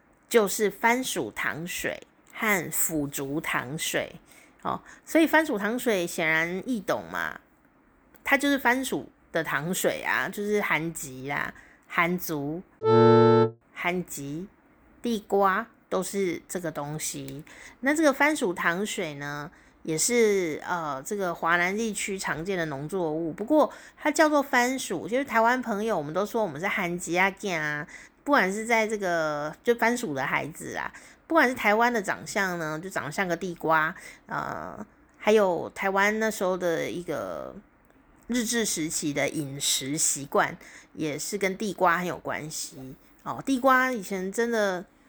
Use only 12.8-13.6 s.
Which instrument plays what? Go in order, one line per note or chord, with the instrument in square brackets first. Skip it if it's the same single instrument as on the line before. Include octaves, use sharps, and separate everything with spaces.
[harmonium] A#2 A4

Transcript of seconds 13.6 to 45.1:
番薯。地瓜都是这个东西，那这个番薯糖水呢，也是呃这个华南地区常见的农作物。不过它叫做番薯，就是台湾朋友我们都说我们是番薯啊囝啊，不管是在这个就番薯的孩子啊，不管是台湾的长相呢，就长得像个地瓜，呃，还有台湾那时候的一个日治时期的饮食习惯，也是跟地瓜很有关系。哦，地瓜以前真的